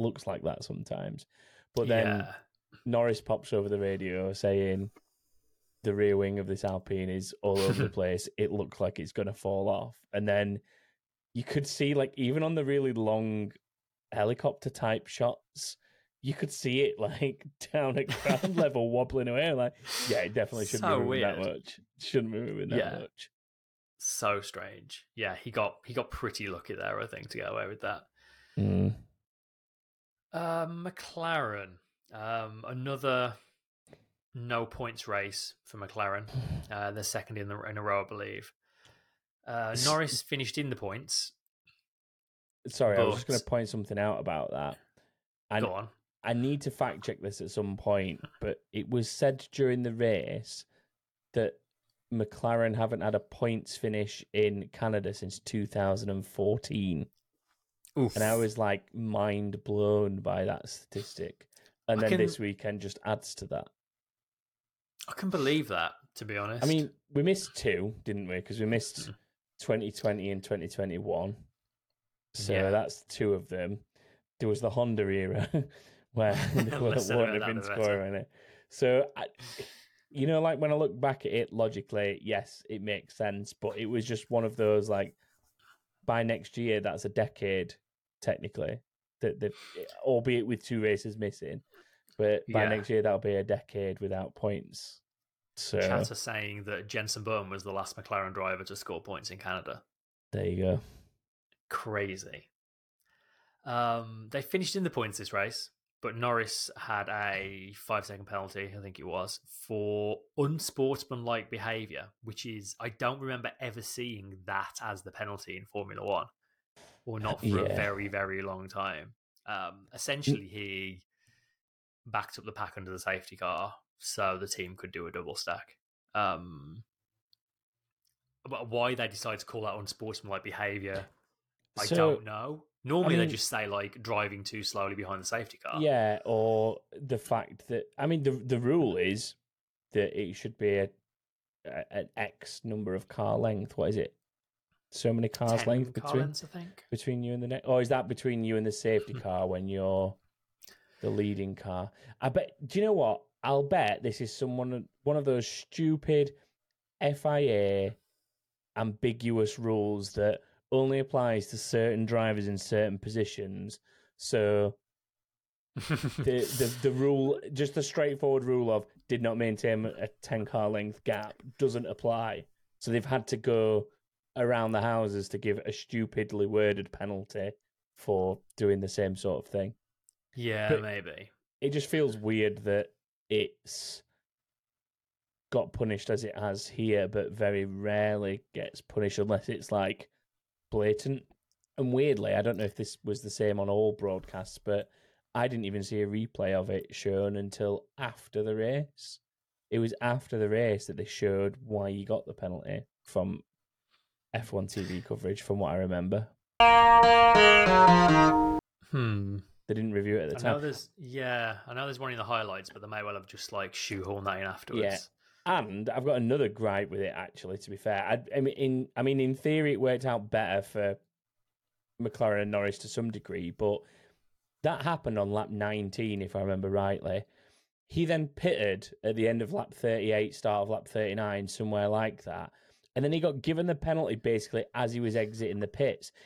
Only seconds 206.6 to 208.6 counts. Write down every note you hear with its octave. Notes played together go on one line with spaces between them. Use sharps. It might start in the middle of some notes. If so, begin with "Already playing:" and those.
Already playing: A#3
A#3
G#3
F#3
F3
D#3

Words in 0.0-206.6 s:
looks like that sometimes. But then yeah. Norris pops over the radio saying the rear wing of this Alpine is all over the place. It looks like it's going to fall off. And then you could see, like, even on the really long helicopter type shots, you could see it like down at ground level wobbling away. Like, yeah, it definitely shouldn't So be moving that much. Shouldn't be moving that Yeah. much. so strange. Yeah, he got he got pretty lucky there, I think, to get away with that. Mm. Um, McLaren, um, another no points race for McLaren. Uh, they're second in the in a row, I believe. Uh, Norris finished in the points. Sorry, I was just going to point something out about that. And Go on. I need to fact check this at some point, but it was said during the race that McLaren haven't had a points finish in Canada since 2014. Oof. And I was like mind blown by that statistic. And I then can- this weekend just adds to that. I can believe that, to be honest. I mean, we missed two, didn't we? Because we missed Mm. 2020 and 2021. So Yeah. that's two of them. There was the Honda era where wouldn't Less said about have been scoring it. So, I, you know, like when I look back at it logically, yes, it makes sense. But it was just one of those like, by next year, that's a decade technically. That the, albeit with two races missing, but by Yeah. next year that'll be a decade without points. So Chat are saying that Jensen Button was the last McLaren driver to score points in Canada. there you go. Crazy. Um, they finished in the points this race, but Norris had a five second penalty, I think it was, for unsportsmanlike behaviour, which is, I don't remember ever seeing that as the penalty in Formula One, or not for a very, very long time. Um, essentially, he backed up the pack under the safety car so the team could do a double stack. Um, but why they decided to call that unsportsmanlike behaviour, I So- don't know. Normally, mean- they just say like driving too slowly behind the safety car. Yeah, or the fact that I mean the the rule is that it should be a, a an X number of car length. What is it? So many cars 10 length car between lengths, I think. between you and the next, or is that between you and the safety car when you're the leading car? I bet. Do you know what? I'll bet this is someone one of those stupid FIA ambiguous rules that only applies to certain drivers in certain positions. So the, the the rule, just the straightforward rule of did not maintain a ten car length gap, doesn't apply. So they've had to go around the houses to give a stupidly worded penalty for doing the same sort of thing. yeah, But- maybe. It just feels weird that it's got punished as it has here, but very rarely gets punished unless it's like blatant. And weirdly, I don't know if this was the same on all broadcasts, but I didn't even see a replay of it shown until after the race. It was after the race that they showed why he got the penalty from F1 TV coverage, from what I remember.